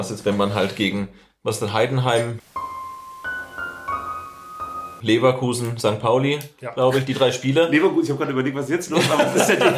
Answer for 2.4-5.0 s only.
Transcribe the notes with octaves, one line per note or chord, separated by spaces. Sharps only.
C6
F#6
F6
C#6
D#6
D#6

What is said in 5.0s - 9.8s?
Leverkusen, St. Pauli, ja. glaube ich, die drei Spiele. Leverkusen, ich habe gerade überlegt, was ist jetzt los, aber das ist der